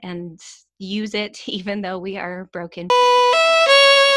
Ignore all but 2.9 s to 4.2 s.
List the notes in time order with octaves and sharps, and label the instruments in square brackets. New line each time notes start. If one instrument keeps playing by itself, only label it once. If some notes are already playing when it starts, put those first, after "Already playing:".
Already playing: [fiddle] B4
E5
C#5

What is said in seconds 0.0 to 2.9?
and use it even though we are broken